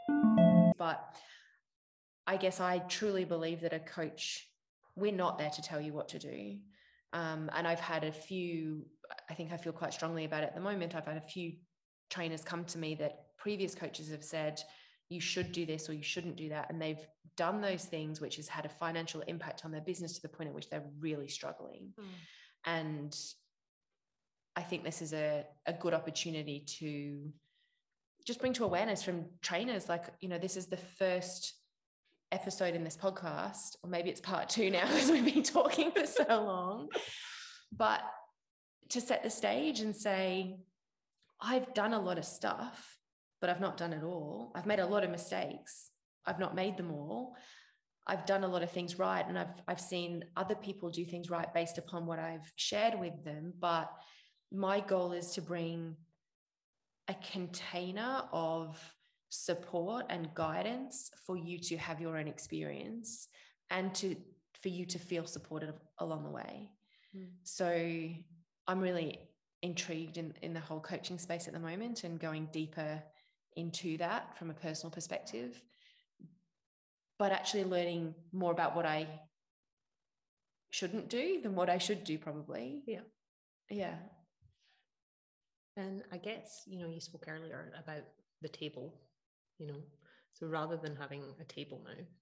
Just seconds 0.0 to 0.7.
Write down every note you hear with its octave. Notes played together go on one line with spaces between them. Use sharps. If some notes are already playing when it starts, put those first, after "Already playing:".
Already playing: F5
D4
A3
F3 E5
F3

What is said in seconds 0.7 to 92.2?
But I guess I truly believe that a coach, we're not there to tell you what to do. Um, and I've had a few, I think I feel quite strongly about it at the moment. I've had a few trainers come to me that previous coaches have said, you should do this or you shouldn't do that. And they've done those things, which has had a financial impact on their business to the point at which they're really struggling. Mm. And I think this is a, a good opportunity to just bring to awareness from trainers like, you know, this is the first episode in this podcast, or maybe it's part two now because we've been talking for so long. But to set the stage and say, I've done a lot of stuff but I've not done it all. I've made a lot of mistakes. I've not made them all. I've done a lot of things right and I've I've seen other people do things right based upon what I've shared with them, but my goal is to bring a container of support and guidance for you to have your own experience and to for you to feel supported along the way. Mm. So I'm really intrigued in, in the whole coaching space at the moment and going deeper into that from a personal perspective, but actually learning more about what I shouldn't do than what I should do, probably. Yeah. Yeah. And I guess, you know, you spoke earlier about the table, you know, so rather than having a table now,